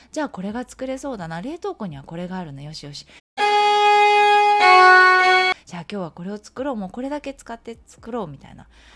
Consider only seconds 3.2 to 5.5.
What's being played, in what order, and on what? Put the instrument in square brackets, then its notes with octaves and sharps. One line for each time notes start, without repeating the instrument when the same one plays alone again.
[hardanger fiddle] G#4
F#4
F#4